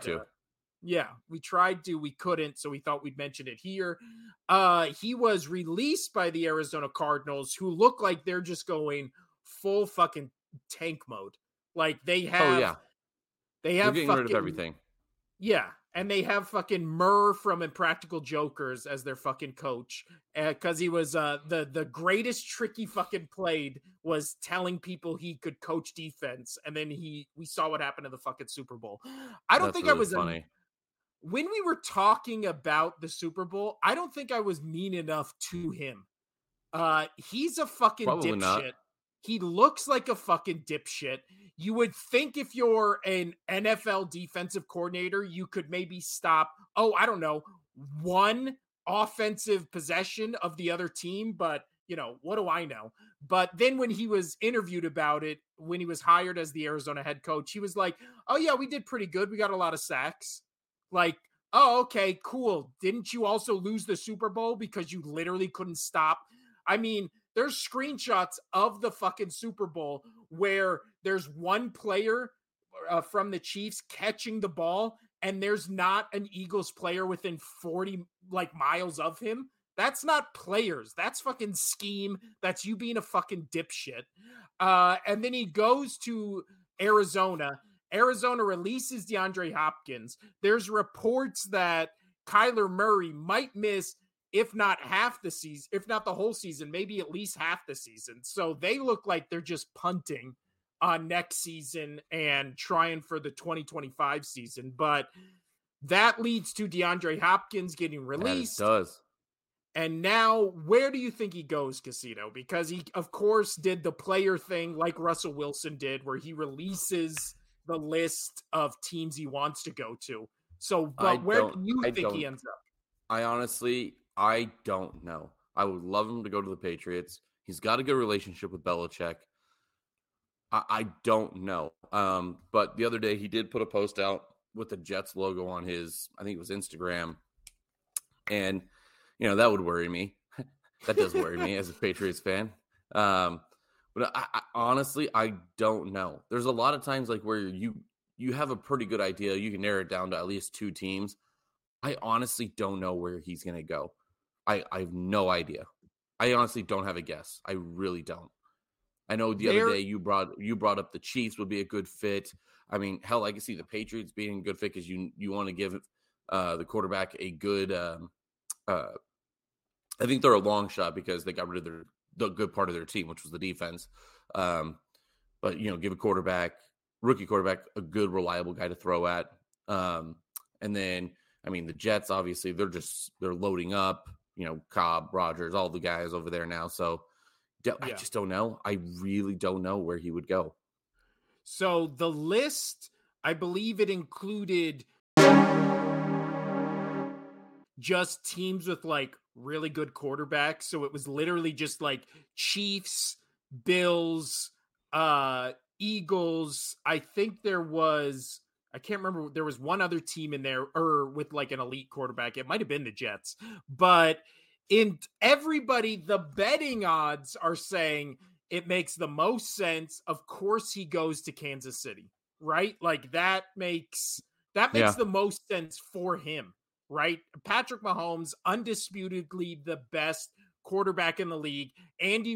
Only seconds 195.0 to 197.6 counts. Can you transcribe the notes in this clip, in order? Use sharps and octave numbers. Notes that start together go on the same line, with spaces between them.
D#3 G3 C#4